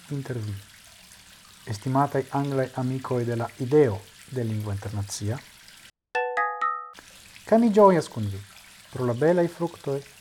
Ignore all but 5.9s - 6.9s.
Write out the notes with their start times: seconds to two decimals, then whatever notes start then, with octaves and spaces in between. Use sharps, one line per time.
6.15 B4 F#5 A5 A6 E7
6.37 F5 G#5 D#6 G#6 A#6 B6
6.61 D#6 E6 A#6